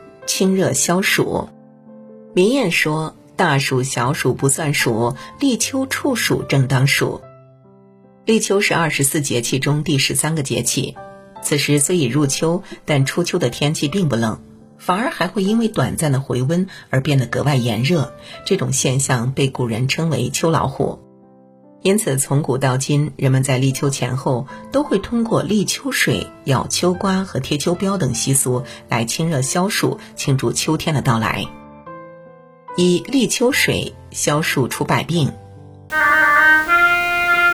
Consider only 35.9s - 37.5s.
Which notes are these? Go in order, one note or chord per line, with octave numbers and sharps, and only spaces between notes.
D#4
D4
D#4
D4
D#4
F4
F4